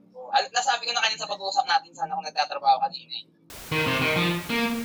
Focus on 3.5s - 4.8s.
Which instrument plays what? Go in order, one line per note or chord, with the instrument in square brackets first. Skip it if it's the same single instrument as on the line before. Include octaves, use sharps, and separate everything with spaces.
[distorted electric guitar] D#3
C3
D#3
F3
A#3